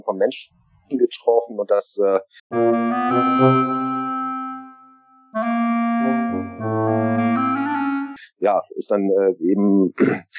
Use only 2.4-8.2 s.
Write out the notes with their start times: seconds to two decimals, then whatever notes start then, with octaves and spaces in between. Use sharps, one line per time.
2.52 A#2 A#3
2.72 A#3
2.91 B3
3.10 B2 C4
3.39 C3
3.69 C4
5.35 A3
5.43 A#3
6.01 C3
6.30 F#2
6.59 A2 A3
6.88 A#3
7.17 A#3
7.36 C4
7.56 C#4
7.66 D4
7.75 C#4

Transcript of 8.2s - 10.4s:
ja ist dann äh, eben